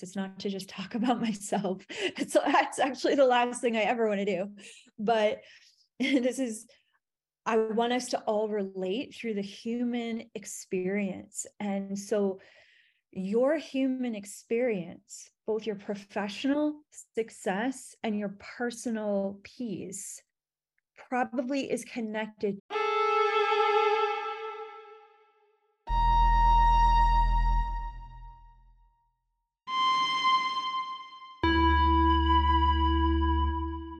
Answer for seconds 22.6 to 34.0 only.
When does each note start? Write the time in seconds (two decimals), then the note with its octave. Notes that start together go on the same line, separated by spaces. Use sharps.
22.70 G#4 A4
25.89 E1 A#5
29.71 C6
31.43 D2 E4 B5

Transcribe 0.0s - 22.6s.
It's not to just talk about myself. It's, that's actually the last thing I ever want to do. But this is I want us to all relate through the human experience. And so, your human experience, both your professional success and your personal peace, probably is connected